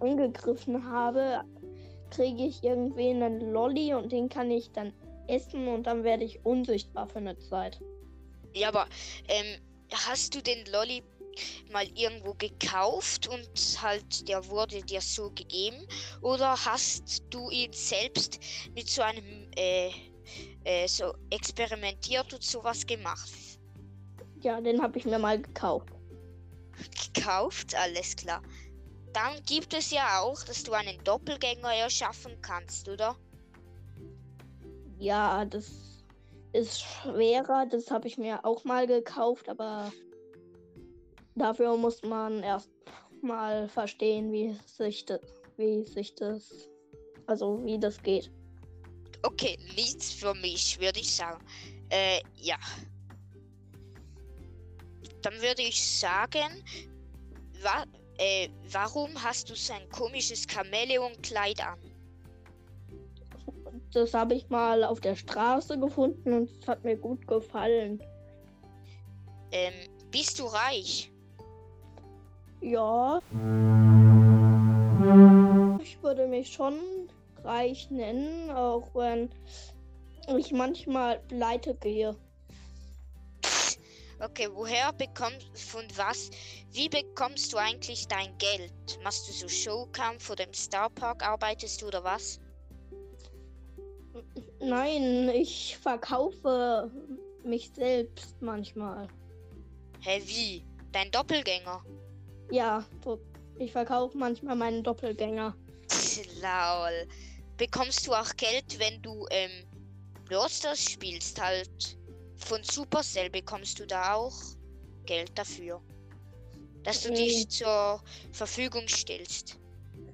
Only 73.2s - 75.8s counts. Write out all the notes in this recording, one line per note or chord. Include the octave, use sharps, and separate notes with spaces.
A2
G3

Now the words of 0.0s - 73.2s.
angegriffen habe, kriege ich irgendwie einen Lolli und den kann ich dann essen und dann werde ich unsichtbar für eine Zeit. Ja, aber ähm, hast du den Lolli mal irgendwo gekauft und halt der wurde dir so gegeben? Oder hast du ihn selbst mit so einem äh, äh, so experimentiert und sowas gemacht? Ja, den habe ich mir mal gekauft. Gekauft, alles klar. Dann gibt es ja auch, dass du einen Doppelgänger erschaffen kannst, oder? Ja, das ist schwerer. Das habe ich mir auch mal gekauft, aber dafür muss man erst mal verstehen, wie sich das, wie sich das, also wie das geht. Okay, nichts für mich, würde ich sagen. Äh, ja. Dann würde ich sagen, wa äh, warum hast du so ein komisches Chamäleon-Kleid an? Das habe ich mal auf der Straße gefunden und es hat mir gut gefallen. Ähm, bist du reich? Ja,